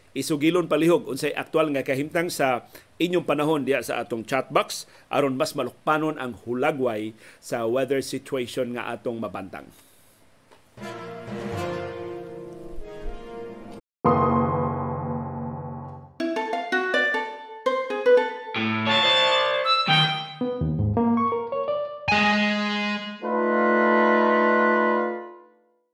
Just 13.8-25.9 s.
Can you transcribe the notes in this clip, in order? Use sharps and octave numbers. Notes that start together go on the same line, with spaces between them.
F#1 D#2 B4 C6 D#6
E4
A4
F5
F#4
D5
A4
C5
G#4
B4
A4
A2
F4 C#5 A5
C5 D5
E6
B1 D#3 G5
B3
D#2
G#2
A#3
C#6
A#4
C#5
D5
G#3 G#5
A3 D4 D#4 F4 B4